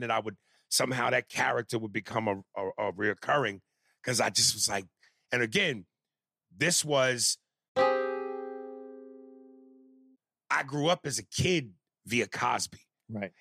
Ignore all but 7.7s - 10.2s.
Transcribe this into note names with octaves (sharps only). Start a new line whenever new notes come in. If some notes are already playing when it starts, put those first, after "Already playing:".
C4 G4 G#4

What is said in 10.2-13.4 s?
I grew up as a kid via Cosby, Right.